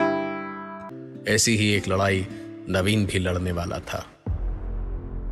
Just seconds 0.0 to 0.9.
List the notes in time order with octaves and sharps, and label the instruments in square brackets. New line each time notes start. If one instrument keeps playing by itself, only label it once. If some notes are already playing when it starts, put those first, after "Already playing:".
Already playing: [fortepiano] G2 D3 G3 E4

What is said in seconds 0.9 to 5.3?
ऐसी ही एक लड़ाई नवीन भी लड़ने वाला था।